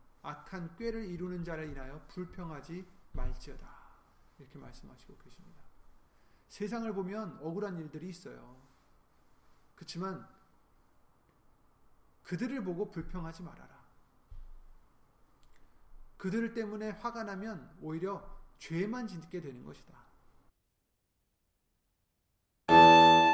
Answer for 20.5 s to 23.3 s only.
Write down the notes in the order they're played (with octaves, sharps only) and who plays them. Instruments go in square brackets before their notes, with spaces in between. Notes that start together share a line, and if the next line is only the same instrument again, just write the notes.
[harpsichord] E2 [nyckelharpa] A5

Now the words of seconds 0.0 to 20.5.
악한 꾀를 이루는 자를 인하여 불평하지 말지어다. 이렇게 말씀하시고 계십니다. 세상을 보면 억울한 일들이 있어요. 그렇지만 그들을 보고 불평하지 말아라. 그들 때문에 화가 나면 오히려 죄만 짓게 되는 것이다.